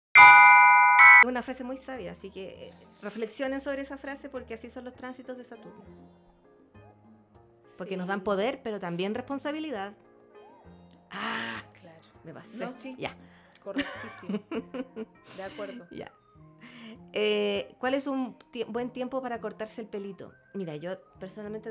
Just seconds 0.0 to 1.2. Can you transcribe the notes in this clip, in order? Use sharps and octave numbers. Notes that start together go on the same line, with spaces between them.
G#5 B5 D#6 F#6 C7 D7
C6 E6 G6 B6 C#7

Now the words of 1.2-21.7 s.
una frase muy sabia, así que eh, reflexionen sobre esa frase porque así son los tránsitos de Saturno. Porque nos dan poder, pero también responsabilidad. Ah, Claro. me pasé. No, sí. Ya. Correctísimo. De acuerdo. Ya. Eh, ¿Cuál es un tie- buen tiempo para cortarse el pelito? Mira, yo personalmente